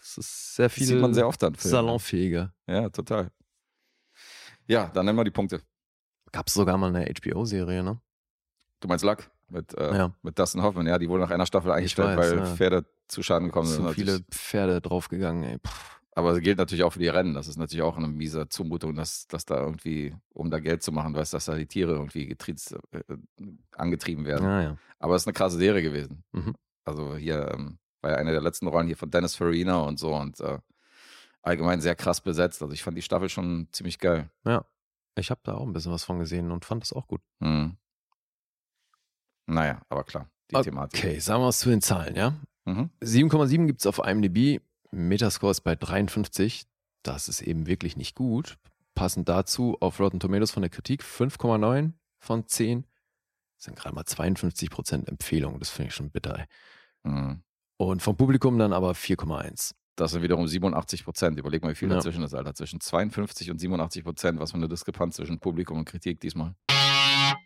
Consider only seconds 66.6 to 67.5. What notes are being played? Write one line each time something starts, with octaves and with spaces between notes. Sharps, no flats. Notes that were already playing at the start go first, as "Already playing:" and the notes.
C#3 G#4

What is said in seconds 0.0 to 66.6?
Es ist sehr das viel sieht man sehr oft dann. Salonfähiger. Ja, total. Ja, dann nennen wir die Punkte. Gab es sogar mal eine HBO-Serie, ne? Du meinst Luck mit, äh, Ja. mit Dustin Hoffman, ja, die wurde nach einer Staffel eingestellt, weiß, weil ja. Pferde zu Schaden gekommen sind. Natürlich- viele Pferde draufgegangen, ey. Puh. Aber es gilt natürlich auch für die Rennen. Das ist natürlich auch eine miese Zumutung, dass, dass da irgendwie, um da Geld zu machen, weißt, dass da die Tiere irgendwie getriezt, äh, angetrieben werden. Ja, ja. Aber es ist eine krasse Serie gewesen. Mhm. Also hier ähm, war ja eine der letzten Rollen hier von Dennis Farina und so und äh, allgemein sehr krass besetzt. Also ich fand die Staffel schon ziemlich geil. Ja. Ich habe da auch ein bisschen was von gesehen und fand das auch gut. Mhm. Naja, aber klar, die Thematik. Okay, sagen wir was zu den Zahlen, ja? Mhm. 7,7 gibt's auf IMDb. Metascore ist bei 53. Das ist eben wirklich nicht gut. Passend dazu auf Rotten Tomatoes von der Kritik 5,9 von 10. Das sind gerade mal 52% Empfehlung. Das finde ich schon bitter. Ey. Mhm. Und vom Publikum dann aber 4,1. Das sind wiederum 87 Prozent. Überleg mal, wie viel Ja. dazwischen ist, Alter. Zwischen 52 und 87 Prozent. Was für eine Diskrepanz zwischen Publikum und Kritik diesmal.